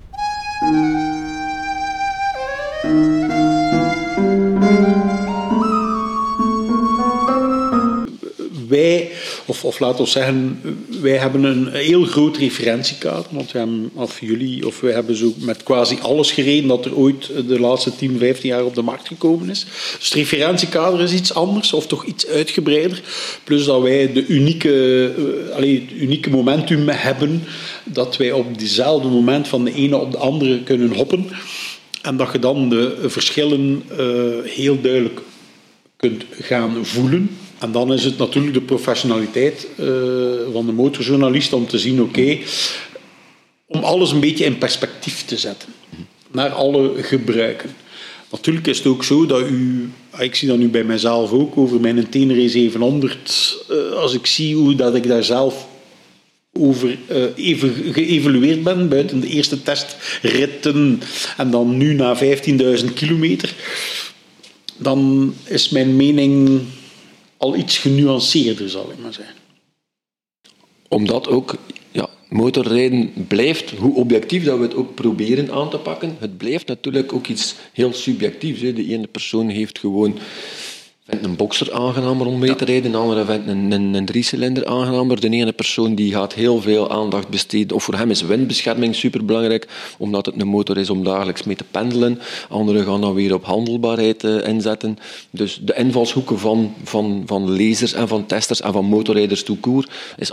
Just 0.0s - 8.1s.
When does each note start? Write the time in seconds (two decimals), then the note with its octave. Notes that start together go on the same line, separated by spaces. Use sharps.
0.13 G5
0.17 G#5
0.62 D#3 G#5
0.73 G5
0.83 F#5
0.94 G5
2.35 C5
2.48 C#5
2.59 D5
2.72 D#5
2.83 D#3 E5
3.23 F#5
3.29 D#3 F5
3.72 E3
4.17 G3
4.56 G3
4.61 G#3 F5
4.83 G5
5.06 F5
5.28 A#5
5.50 A3 B5
5.62 E6
5.72 D#6
5.84 D6
5.95 C#6
6.39 A3 C#6
6.69 A#3
6.83 C#6
6.98 B3
7.28 C4 E6
7.50 E6
7.72 A#3 D#6